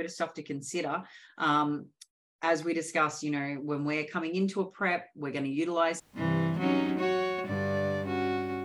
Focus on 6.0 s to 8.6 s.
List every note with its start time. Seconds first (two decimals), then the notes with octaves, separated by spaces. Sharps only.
6.16 G2 C3 E3
6.59 F#3 C#4 D#4
6.99 F#4 C#5
7.47 G2 D3 D5
8.06 C#4 F#4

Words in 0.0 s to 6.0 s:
bit of stuff to consider. Um, as we discussed, you know, when we're coming into a prep, we're going to utilize